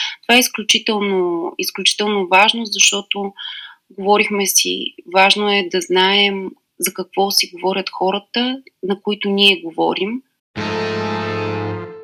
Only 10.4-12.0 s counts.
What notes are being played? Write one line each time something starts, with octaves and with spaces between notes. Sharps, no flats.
G#2 F3 A3 D#4 A4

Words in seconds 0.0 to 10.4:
Това е изключително, изключително важно, защото говорихме си, важно е да знаем за какво си говорят хората, на които ние говорим,